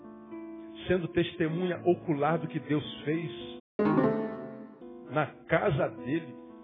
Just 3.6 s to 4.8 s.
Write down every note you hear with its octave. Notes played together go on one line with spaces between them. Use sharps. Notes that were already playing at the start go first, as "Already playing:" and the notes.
G#3
D#3
B2
C3
A3